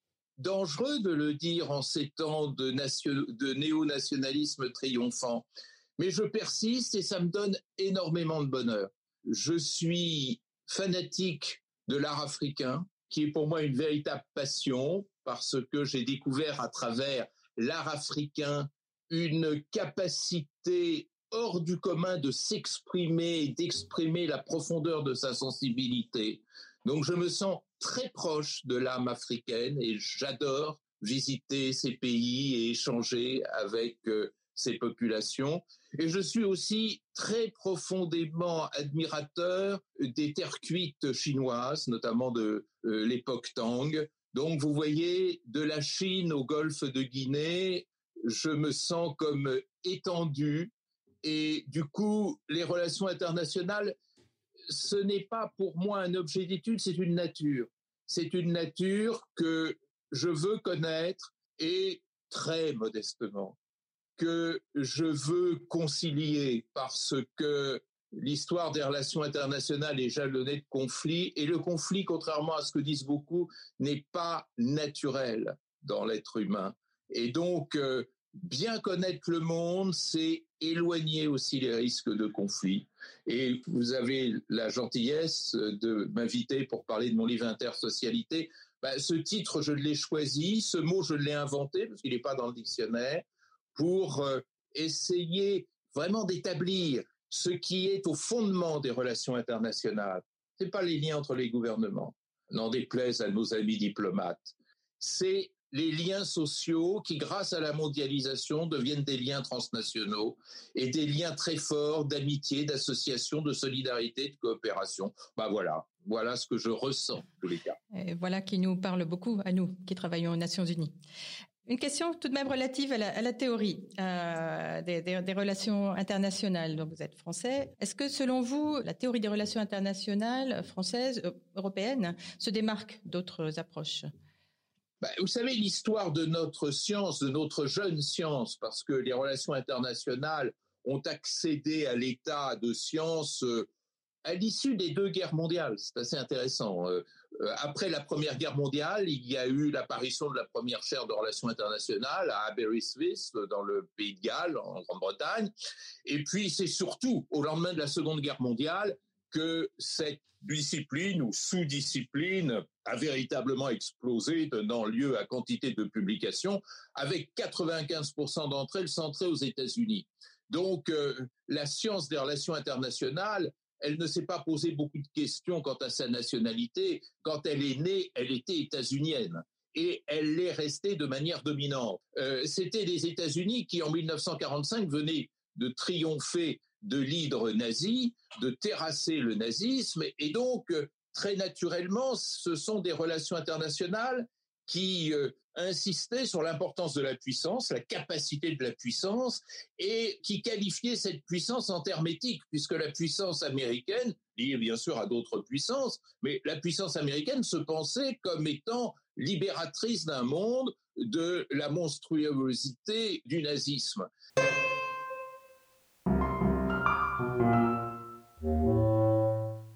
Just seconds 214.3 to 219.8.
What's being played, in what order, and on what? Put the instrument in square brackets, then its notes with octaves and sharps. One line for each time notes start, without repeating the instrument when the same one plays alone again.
[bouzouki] C5
[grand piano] C2
C6
C2
F6
D6
B2
A#2
E6
[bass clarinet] D#2
A2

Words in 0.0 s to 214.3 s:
dangereux de le dire en ces temps de, néo-nationalisme triomphant. Mais je persiste et ça me donne énormément de bonheur. Je suis fanatique de l'art africain, qui est pour moi une véritable passion, parce que j'ai découvert à travers l'art africain une capacité hors du commun de s'exprimer d'exprimer la profondeur de sa sensibilité. Donc je me sens très proche de l'âme africaine et j'adore visiter ces pays et échanger avec euh, ces populations. Et je suis aussi très profondément admirateur des terres cuites chinoises, notamment de euh, l'époque Tang. Donc vous voyez, de la Chine au golfe de Guinée, je me sens comme étendu. Et du coup, les relations internationales, ce n'est pas pour moi un objet d'étude, c'est une nature. C'est une nature que je veux connaître et très modestement que je veux concilier parce que l'histoire des relations internationales est jalonnée de conflits et le conflit, contrairement à ce que disent beaucoup, n'est pas naturel dans l'être humain. Et donc, euh, bien connaître le monde, c'est éloigner aussi les risques de conflit. Et vous avez la gentillesse de m'inviter pour parler de mon livre Intersocialité. Ben, ce titre, je l'ai choisi, ce mot, je l'ai inventé, parce qu'il n'est pas dans le dictionnaire, pour euh, essayer vraiment d'établir ce qui est au fondement des relations internationales. Ce n'est pas les liens entre les gouvernements, n'en déplaise à nos amis diplomates. C'est les liens sociaux qui, grâce à la mondialisation, deviennent des liens transnationaux et des liens très forts d'amitié, d'association, de solidarité, de coopération. Ben voilà, ce que je ressens en tous les cas. Voilà qui nous parle beaucoup à nous qui travaillons aux Nations Unies. Une question tout de même relative à la, théorie euh, des, relations internationales. Donc vous êtes français. Est-ce que selon vous, la théorie des relations internationales françaises, euh, européennes, se démarque d'autres approches? Bah, vous savez, l'histoire de notre science, de notre jeune science, parce que les relations internationales ont accédé à l'état de science à l'issue des deux guerres mondiales. C'est assez intéressant. après la Première Guerre mondiale, il y a eu l'apparition de la première chaire de relations internationales à Aberystwyth, dans le Pays de Galles, en Grande-Bretagne. Et puis, c'est surtout au lendemain de la Seconde Guerre mondiale que cette discipline ou sous-discipline a véritablement explosé, donnant lieu à quantité de publications, avec 95% d'entre elles centrées aux États-Unis. Donc, euh, la science des relations internationales, elle ne s'est pas posé beaucoup de questions quant à sa nationalité. Quand elle est née, elle était états-unienne et elle l'est restée de manière dominante. Euh, C'était les États-Unis qui, en 1945, venaient de triompher de l'hydre nazi, de terrasser le nazisme, et donc euh, très naturellement, ce sont des relations internationales qui euh, insistaient sur l'importance de la puissance, la capacité de la puissance, et qui qualifiaient cette puissance en termes éthiques, puisque la puissance américaine, liée bien sûr à d'autres puissances, mais la puissance américaine se pensait comme étant libératrice d'un monde de la monstruosité du nazisme.